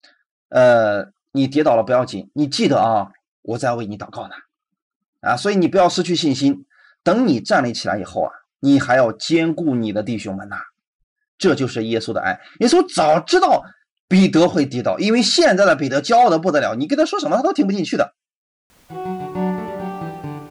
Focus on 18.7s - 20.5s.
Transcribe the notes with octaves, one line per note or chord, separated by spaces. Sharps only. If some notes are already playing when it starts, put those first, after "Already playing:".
E3 F#4
F#3
D3
F#3 D4
A3
G3
F#3 G4
E3
D3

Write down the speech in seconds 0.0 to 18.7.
呃。”你跌倒了不要紧，你记得啊，我在为你祷告呢，啊，所以你不要失去信心。等你站立起来以后啊，你还要兼顾你的弟兄们呐。这就是耶稣的爱。耶稣早知道彼得会跌倒，因为现在的彼得骄傲的不得了，你跟他说什么他都听不进去的。